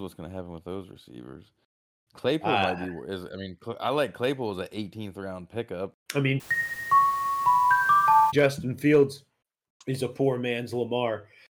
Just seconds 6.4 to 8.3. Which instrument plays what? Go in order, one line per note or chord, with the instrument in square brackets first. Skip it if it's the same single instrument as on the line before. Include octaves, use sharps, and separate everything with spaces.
[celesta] A#6
C#6
B5
G6
D6
A5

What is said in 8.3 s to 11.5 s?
Justin Fields is a poor man's Lamar,